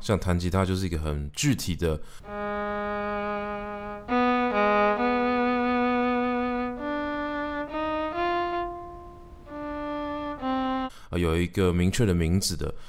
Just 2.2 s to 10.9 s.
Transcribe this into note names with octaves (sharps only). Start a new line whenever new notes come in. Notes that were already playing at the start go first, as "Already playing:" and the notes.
G#3
B3
G#3
B3
D4
D#4
F4
D4
C4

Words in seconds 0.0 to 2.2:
像弹吉他就是一个很具体的，